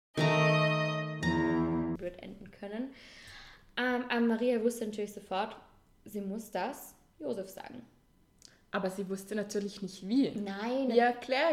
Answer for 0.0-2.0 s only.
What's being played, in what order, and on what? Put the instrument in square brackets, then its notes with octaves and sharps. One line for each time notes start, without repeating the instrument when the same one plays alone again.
[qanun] D#3 A3 A#5 [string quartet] D#5
[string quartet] E2 [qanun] A#5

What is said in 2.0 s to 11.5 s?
blöd enden können. Ähm, aber Maria wusste natürlich sofort, sie muss das Josef sagen. Aber sie wusste natürlich nicht wie. Nein, Wie erkläre